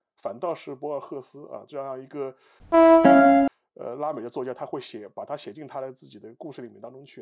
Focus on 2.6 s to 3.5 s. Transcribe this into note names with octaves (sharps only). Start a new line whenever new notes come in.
E4
C#4 F5